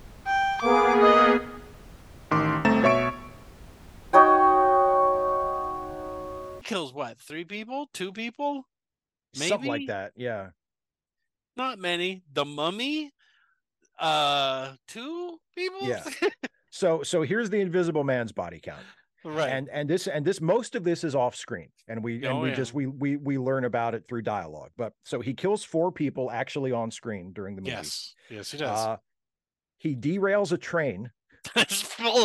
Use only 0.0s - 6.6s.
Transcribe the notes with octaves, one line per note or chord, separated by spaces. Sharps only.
G5
A#3 B3 G#4 D6
D#5
A1 D#3 C6 D6
G1 A3 C4 A#5 A6 E7
B2 C#5 E5 C#6 D7
D#4 F#4 C#5 G5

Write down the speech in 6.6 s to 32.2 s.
kills what? Three people? Two people? Something like that. Yeah. Not many. The Mummy? Uh two people? Yeah. So so here's the invisible man's body count. right. And and this and this most of this is off screen. And we and Oh, we yeah. just we we we learn about it through dialogue. But so he kills four people actually on screen during the movie. yes. Yes, he does. Uh, he derails a train that's full